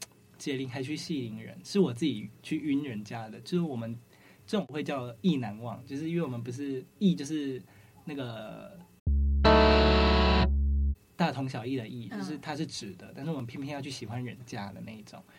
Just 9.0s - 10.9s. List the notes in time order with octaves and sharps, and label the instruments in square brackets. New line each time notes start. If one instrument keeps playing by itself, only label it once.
[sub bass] C#2
[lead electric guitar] F#3 E4 [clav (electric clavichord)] A3 D#4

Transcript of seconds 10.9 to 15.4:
大同小异的意，就是它是指的，但是我们偏偏要去喜欢人家的那一种，